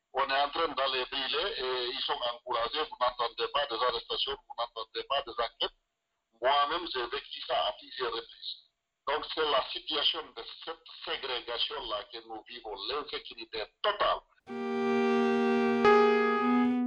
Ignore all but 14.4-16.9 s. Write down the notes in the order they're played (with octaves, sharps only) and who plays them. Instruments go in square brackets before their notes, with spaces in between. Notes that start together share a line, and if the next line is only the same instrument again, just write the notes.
[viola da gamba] A#3 G4
[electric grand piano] G#4
[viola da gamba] B3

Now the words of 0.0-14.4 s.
on est en train d'aller brûler et ils sont encouragés. Vous n'entendez pas des arrestations, vous n'entendez pas des enquêtes. Moi-même, j'ai vécu ça à plusieurs reprises. Donc, c'est la situation de cette ségrégation-là que nous vivons, l'insécurité totale,